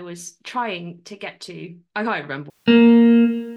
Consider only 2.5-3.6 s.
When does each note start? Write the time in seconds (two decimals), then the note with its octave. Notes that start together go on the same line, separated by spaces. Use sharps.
2.68 A#3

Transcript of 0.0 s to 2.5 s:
was trying to get to, I can't remember